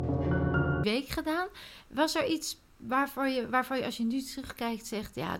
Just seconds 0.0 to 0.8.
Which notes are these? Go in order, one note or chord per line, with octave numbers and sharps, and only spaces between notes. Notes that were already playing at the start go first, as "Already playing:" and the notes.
Already playing: E1
C#3
F3
F#6
D2
F6
F3